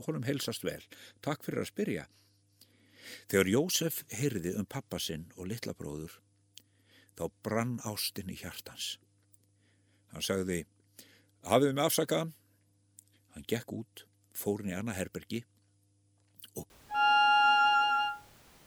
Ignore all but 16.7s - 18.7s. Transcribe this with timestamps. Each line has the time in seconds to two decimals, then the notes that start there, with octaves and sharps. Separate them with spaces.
16.93 G#5 F6